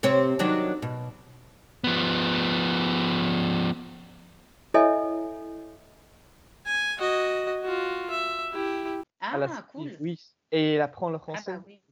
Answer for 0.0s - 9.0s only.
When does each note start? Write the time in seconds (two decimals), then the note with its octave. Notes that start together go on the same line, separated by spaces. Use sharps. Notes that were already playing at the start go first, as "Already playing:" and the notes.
0.03 C3 C4 C#5
0.39 D#3 F#3 D4
0.82 B2
1.84 F3 B3
4.74 E4 A4 C#5 D#5 E5 G#5
6.66 G#5
6.98 F#4 D#5
7.63 F4 F#4
8.10 E5
8.53 E4 G4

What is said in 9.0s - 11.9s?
Ah, la City, cool. Oui, et il apprend le Ah, français, bah oui.